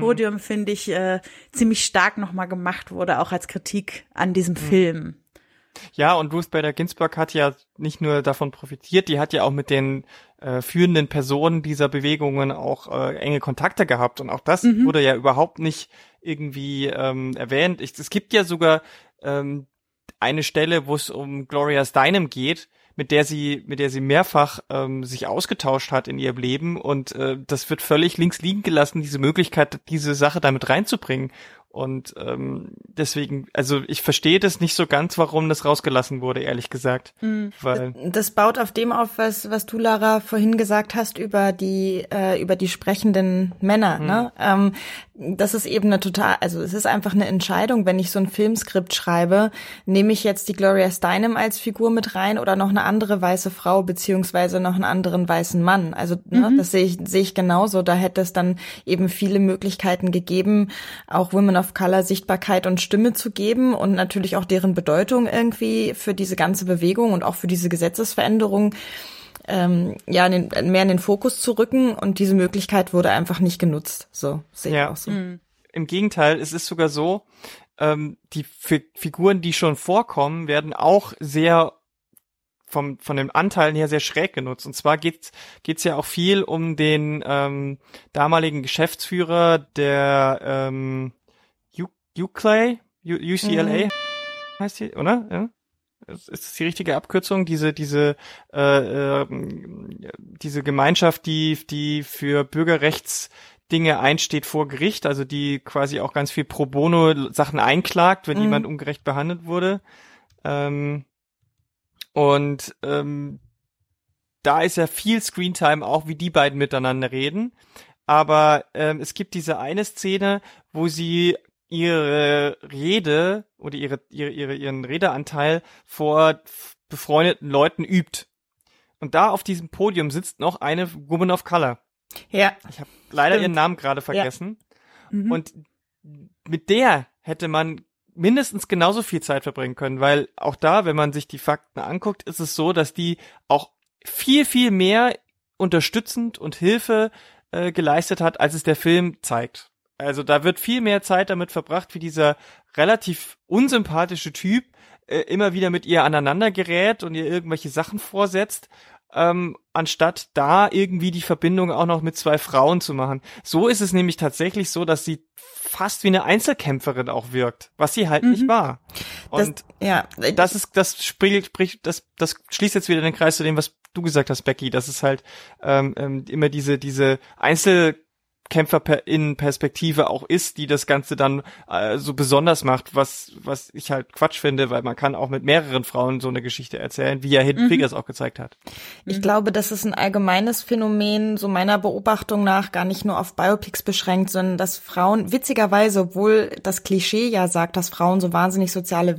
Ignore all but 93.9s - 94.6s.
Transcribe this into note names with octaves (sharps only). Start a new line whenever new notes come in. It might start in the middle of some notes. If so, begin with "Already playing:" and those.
Already playing: D5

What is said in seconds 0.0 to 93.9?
Podium, mhm. finde ich, äh, ziemlich stark nochmal gemacht wurde, auch als Kritik an diesem mhm. Film. Ja, und Ruth Bader Ginsburg hat ja nicht nur davon profitiert, die hat ja auch mit den äh, führenden Personen dieser Bewegungen auch äh, enge Kontakte gehabt. Und auch das mhm. wurde ja überhaupt nicht irgendwie ähm, erwähnt. Ich, es gibt ja sogar ähm, eine Stelle, wo es um Gloria Steinem geht, mit der sie, mit der sie mehrfach ähm, sich ausgetauscht hat in ihrem Leben und äh, das wird völlig links liegen gelassen, diese Möglichkeit, diese Sache damit reinzubringen. Und ähm, deswegen, also ich verstehe das nicht so ganz, warum das rausgelassen wurde, ehrlich gesagt. Mhm. Weil das baut auf dem auf, was, was du, Lara, vorhin gesagt hast über die, äh, über die sprechenden Männer. Mhm. Ne? Ähm, das ist eben eine total, also es ist einfach eine Entscheidung, wenn ich so ein Filmskript schreibe, nehme ich jetzt die Gloria Steinem als Figur mit rein oder noch eine andere weiße Frau beziehungsweise noch einen anderen weißen Mann. Also ne, mhm. das sehe ich, sehe ich genauso. Da hätte es dann eben viele Möglichkeiten gegeben, auch Women of Color Sichtbarkeit und Stimme zu geben und natürlich auch deren Bedeutung irgendwie für diese ganze Bewegung und auch für diese Gesetzesveränderung ähm, ja, in den, mehr in den Fokus zu rücken und diese Möglichkeit wurde einfach nicht genutzt. So sehe ich ja. auch so. Mhm. Im Gegenteil, es ist sogar so, ähm, die F Figuren, die schon vorkommen, werden auch sehr vom, von den Anteilen her sehr schräg genutzt. Und zwar geht's geht's ja auch viel um den ähm, damaligen Geschäftsführer der ähm, UCLA, UCLA mhm.